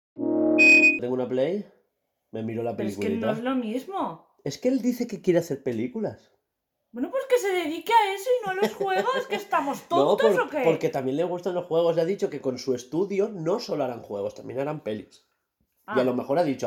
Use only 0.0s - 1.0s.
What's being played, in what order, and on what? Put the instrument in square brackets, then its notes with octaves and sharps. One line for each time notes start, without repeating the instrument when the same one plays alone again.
[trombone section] A#2 C#4 D#4
[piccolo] D#7